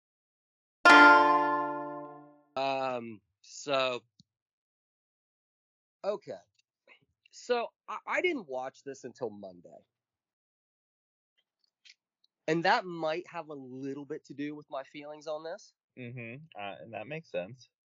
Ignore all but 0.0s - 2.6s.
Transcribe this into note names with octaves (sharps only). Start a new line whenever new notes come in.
D3 F4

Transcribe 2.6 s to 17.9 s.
Um, so okay. So I, I didn't watch this until Monday. And that might have a little bit to do with my feelings on this. Mm-hmm. Uh, and that makes sense.